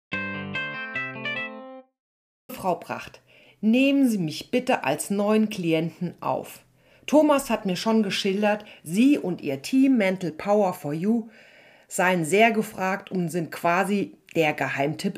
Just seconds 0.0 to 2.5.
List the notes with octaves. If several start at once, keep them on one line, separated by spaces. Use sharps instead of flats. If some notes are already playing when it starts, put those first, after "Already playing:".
G2 C5
D3
A3 C5
C4
C3 E5
A3
D5
C4 E5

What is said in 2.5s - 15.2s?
Frau Pracht, nehmen Sie mich bitte als neuen Klienten auf. Thomas hat mir schon geschildert, Sie und Ihr Team Mental Power for You seien sehr gefragt und sind quasi der Geheimtipp